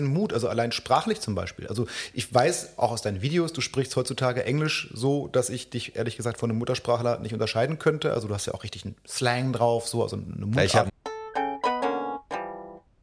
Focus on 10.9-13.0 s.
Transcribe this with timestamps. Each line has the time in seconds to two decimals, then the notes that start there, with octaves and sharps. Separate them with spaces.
11.06 A4
11.35 C#3 A4 G5
11.64 B3 B4 D#5 B5
11.82 B2 D3 A#3 C#4
12.31 E3 F3 G3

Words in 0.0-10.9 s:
Mut. Also allein sprachlich zum Beispiel. Also ich weiß auch aus deinen Videos, du sprichst heutzutage Englisch so, dass ich dich ehrlich gesagt von einem Muttersprachler nicht unterscheiden könnte. Also du hast ja auch richtig einen Slang drauf, so also eine Mutart Ich habe